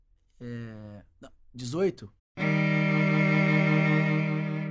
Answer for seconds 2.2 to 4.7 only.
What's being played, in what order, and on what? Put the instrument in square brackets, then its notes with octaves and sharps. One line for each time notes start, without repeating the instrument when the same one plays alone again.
[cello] D#3 G3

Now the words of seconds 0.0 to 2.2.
É, não, 18?